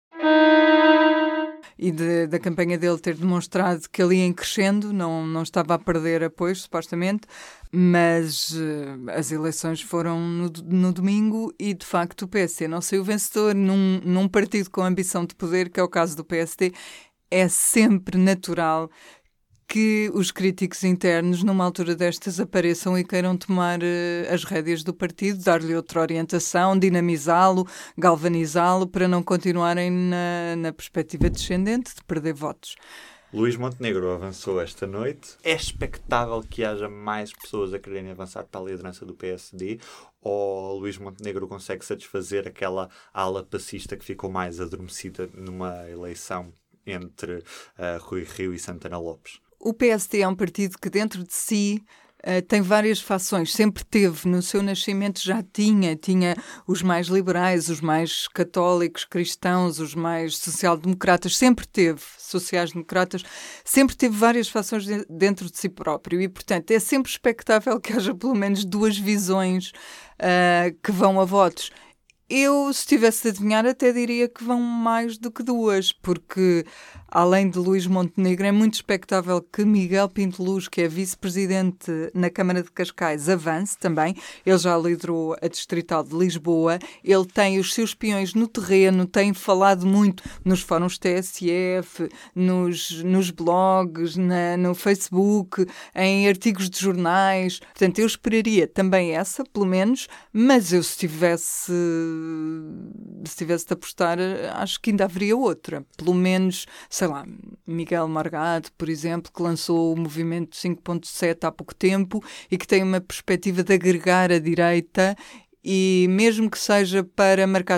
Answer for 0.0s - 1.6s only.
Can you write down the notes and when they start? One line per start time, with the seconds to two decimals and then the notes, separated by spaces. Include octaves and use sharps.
0.18 D#4 E4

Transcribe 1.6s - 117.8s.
e de, da campanha dele ter demonstrado que ia em crescendo, não, não estava a perder apoio, supostamente, mas uh, as eleições foram no, no, domingo e, de facto, o PSD não saiu vencedor num, num partido com ambição de poder, que é o caso do PSD. É sempre natural que os críticos internos, numa altura destas, apareçam e queiram tomar uh, as rédeas do partido, dar-lhe outra orientação, dinamizá-lo, galvanizá-lo, para não continuarem na, na perspectiva descendente de perder votos. Luís Montenegro avançou esta noite. É expectável que haja mais pessoas a quererem avançar para a liderança do PSD? Ou Luís Montenegro consegue satisfazer aquela ala passista que ficou mais adormecida numa eleição entre uh, Rui Rio e Santana Lopes? O PSD é um partido que dentro de si Uh, tem várias fações, sempre teve, no seu nascimento já tinha, tinha os mais liberais, os mais católicos, cristãos, os mais social-democratas, sempre teve, sociais-democratas, sempre teve várias fações de, dentro de si próprio. E, portanto, é sempre expectável que haja pelo menos duas visões uh, que vão a votos. Eu, se tivesse de adivinhar, até diria que vão mais do que duas, porque além de Luís Montenegro, é muito expectável que Miguel Pinto Luz, que é vice-presidente na Câmara de Cascais, avance também. Ele já liderou a Distrital de Lisboa, ele tem os seus peões no terreno, tem falado muito nos fóruns TSF, nos, nos blogs, na, no Facebook, em artigos de jornais. Portanto, eu esperaria também essa, pelo menos, mas eu se tivesse se tivesse de apostar, acho que ainda haveria outra. Pelo menos, sei lá, Miguel Margado, por exemplo, que lançou o movimento 5.7 há pouco tempo e que tem uma perspectiva de agregar a direita e mesmo que seja para marcar